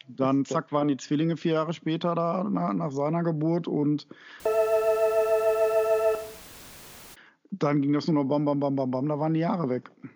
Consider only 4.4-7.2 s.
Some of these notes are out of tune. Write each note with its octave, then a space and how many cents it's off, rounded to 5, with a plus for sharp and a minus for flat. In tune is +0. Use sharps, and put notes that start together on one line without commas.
A4 +0 E5 +0